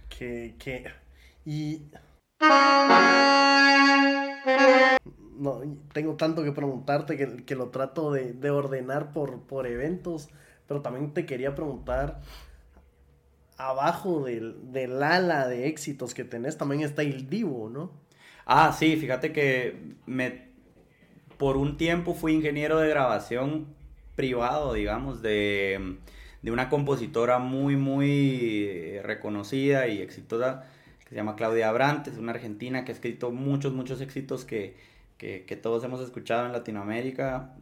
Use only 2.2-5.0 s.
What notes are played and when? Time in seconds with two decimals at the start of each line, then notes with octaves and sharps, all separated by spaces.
2.42 D#4
2.50 C#4
2.89 F#3 A#3 C#4
4.46 C4
4.57 C#4
4.67 C4